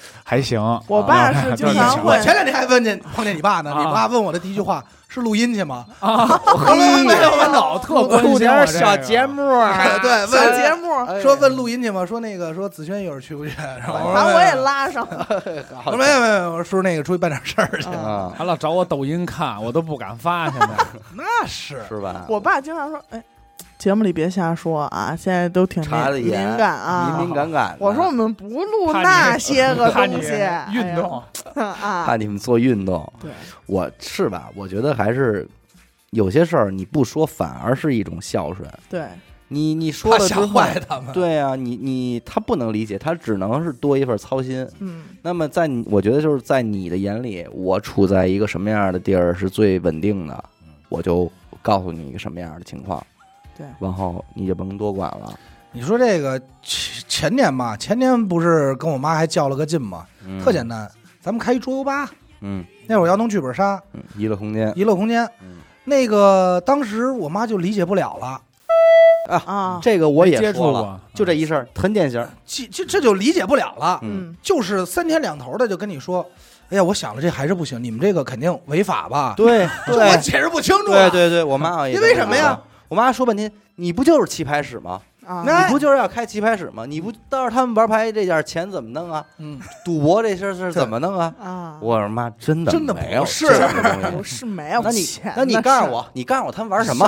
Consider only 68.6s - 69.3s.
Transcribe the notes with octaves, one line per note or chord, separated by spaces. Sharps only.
E5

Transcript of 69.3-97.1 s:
啊，这个我也接触过，就这一事儿，很典型。这这这就理解不了了。嗯嗯，就是三天两头的就跟你说，哎呀，我想了这还是不行，你们这个肯定违法吧？对 对我解释不清楚啊。对对对，我妈也因为什么呀？我妈说半天，你不就是棋牌室吗？啊，那你不就是要开棋牌室吗？你不到时候他们玩牌这点钱怎么弄啊？嗯，赌博这事儿是怎么弄啊？啊，我说妈，真的真的没有不是不。是没有那你那你告诉我，你告诉我他们玩什么？